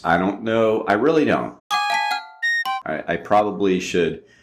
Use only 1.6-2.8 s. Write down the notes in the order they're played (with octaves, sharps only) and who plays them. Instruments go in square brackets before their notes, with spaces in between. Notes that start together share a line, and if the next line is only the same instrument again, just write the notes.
[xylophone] F#5 D6 D#6 [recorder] G#5
[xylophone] F5 A5 B6
F#5 F6
[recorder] A#6
[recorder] G5 [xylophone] C6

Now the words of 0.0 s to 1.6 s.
I don't know. I really don't.